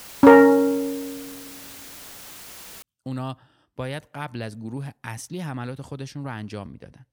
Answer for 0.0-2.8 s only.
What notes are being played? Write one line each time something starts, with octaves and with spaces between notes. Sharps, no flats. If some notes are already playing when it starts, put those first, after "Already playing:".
C#4 A#4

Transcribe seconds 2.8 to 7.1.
اونا باید قبل از گروه اصلی حملات خودشون رو انجام می‌دادن.